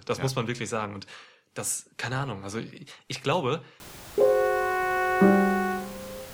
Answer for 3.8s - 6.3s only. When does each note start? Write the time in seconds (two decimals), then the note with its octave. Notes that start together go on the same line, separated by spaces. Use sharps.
4.18 F#4 G#4 C5
5.21 G3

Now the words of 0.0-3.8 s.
Das Ja. muss man wirklich sagen. Und das, keine Ahnung. Also ich, ich glaube,